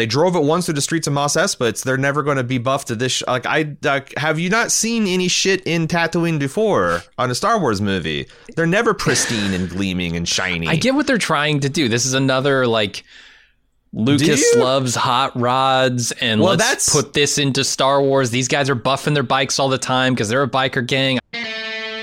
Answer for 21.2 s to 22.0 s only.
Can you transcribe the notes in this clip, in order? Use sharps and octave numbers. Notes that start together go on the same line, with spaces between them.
A#3
A3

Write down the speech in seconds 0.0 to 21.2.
They drove it once through the streets of Mos Espa. It's they're never going to be buffed to this. Sh- like I like, have you not seen any shit in Tatooine before on a Star Wars movie? They're never pristine and gleaming and shiny. I get what they're trying to do. This is another like Lucas loves hot rods and Well, let's put this into Star Wars. These guys are buffing their bikes all the time because they're a biker gang.